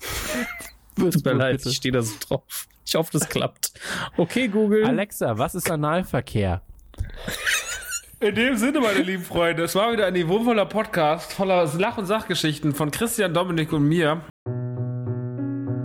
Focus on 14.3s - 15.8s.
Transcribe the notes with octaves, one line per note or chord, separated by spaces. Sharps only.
B2
B2
B2
C#4
B2